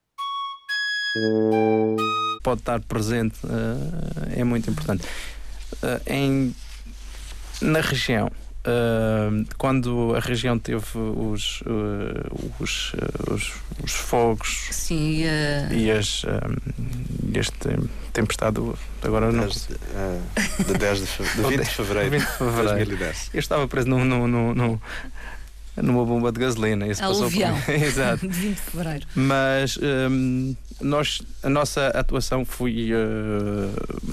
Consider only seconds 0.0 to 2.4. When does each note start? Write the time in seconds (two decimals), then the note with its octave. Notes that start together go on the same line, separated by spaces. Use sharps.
0.18 C#6
0.69 G#6
1.16 A2
1.51 G5
1.98 D#6